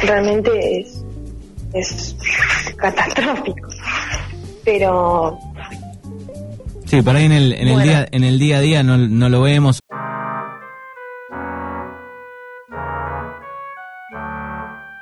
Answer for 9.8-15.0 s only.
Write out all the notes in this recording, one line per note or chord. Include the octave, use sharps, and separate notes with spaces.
C3 D#3 G#3 C4 D5
C5
B4
E2 B2 F#3 A#3 C#4 B4
D#2 C#3 E3 A#4
B4
C#5
F#5
D2 D3 F#3 A3 G5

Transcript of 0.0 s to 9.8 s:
realmente es, es catastrófico. Pero Sí, por ahí en el, en el día en el día a día no, no, lo vemos